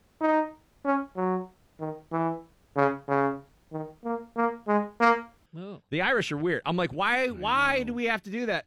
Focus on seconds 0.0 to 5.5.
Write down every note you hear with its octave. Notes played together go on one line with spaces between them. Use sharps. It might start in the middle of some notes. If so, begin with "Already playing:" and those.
D#4
C#4
F#3
D#3
E3
C#3
C#3
D#3
A#3
A#3
G#3
A#3